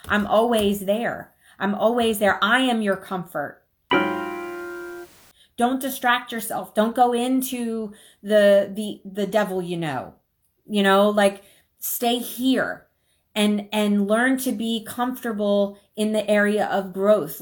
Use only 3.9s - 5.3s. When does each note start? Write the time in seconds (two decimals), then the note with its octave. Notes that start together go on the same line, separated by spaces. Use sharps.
3.91 G#2 F#3 F4 G5 B5 F6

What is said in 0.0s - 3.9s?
I'm always there. I'm always there. I am your comfort.